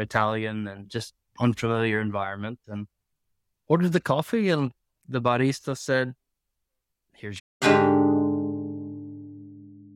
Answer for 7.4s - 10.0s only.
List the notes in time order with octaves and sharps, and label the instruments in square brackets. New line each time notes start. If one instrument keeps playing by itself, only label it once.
[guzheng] G#2 D3 G#3 D4 G4 F5